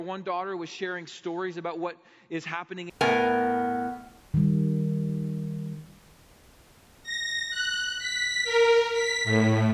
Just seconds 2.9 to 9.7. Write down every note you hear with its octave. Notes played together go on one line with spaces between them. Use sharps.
A2 B3 A#4 G#5
D#3 G3
A#6
F#6
B6
A#4
B6
A2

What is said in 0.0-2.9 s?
one daughter was sharing stories about what is happening